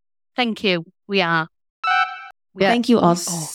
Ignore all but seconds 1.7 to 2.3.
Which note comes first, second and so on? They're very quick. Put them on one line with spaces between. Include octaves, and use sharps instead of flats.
E6 F#5 G5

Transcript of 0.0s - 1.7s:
Thank you. We are.